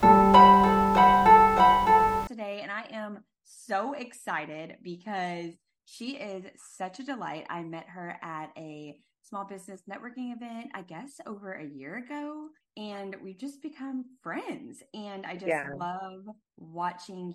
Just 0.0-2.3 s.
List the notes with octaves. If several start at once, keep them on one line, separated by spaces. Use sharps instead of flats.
G3 A4
C5 F#5 B5
A4
C5 F#5 B5
A4
C5 F#5 B5
A4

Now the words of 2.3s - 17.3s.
today, and I am so excited because she is such a delight. I met her at a small business networking event, I guess over a year ago, and we've just become friends. And I just yeah. love watching